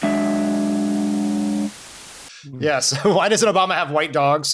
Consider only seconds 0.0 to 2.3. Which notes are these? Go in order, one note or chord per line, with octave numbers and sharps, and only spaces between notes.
F#3 G#3 D4 E5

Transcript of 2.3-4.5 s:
Mm-hmm. Yeah. So why doesn't Obama have white dogs?